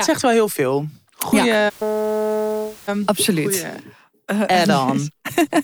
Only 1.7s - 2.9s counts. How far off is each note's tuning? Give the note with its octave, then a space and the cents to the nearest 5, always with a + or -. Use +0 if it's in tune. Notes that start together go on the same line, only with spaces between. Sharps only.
A3 -45